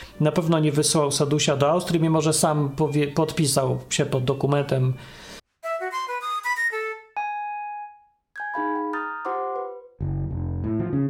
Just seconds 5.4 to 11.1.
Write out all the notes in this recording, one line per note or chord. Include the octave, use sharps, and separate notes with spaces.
E5
F#4
C6
B4
D#6
B5
A#6
A4
G#5
G#5 G6 G#6
D#4 G#4 F5 B5
G5
A#5 D#6 F6 G6 A6
F4 G4 C5 F#5 C6 D6
B4
F#1
F1
A2
F3
C#3